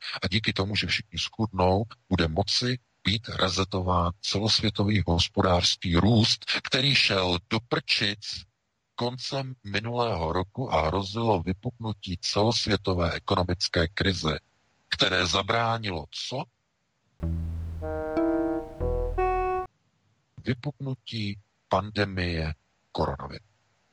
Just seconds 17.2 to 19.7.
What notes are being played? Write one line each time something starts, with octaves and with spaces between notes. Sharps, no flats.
E2
D#3
E4
E1 B2
F#4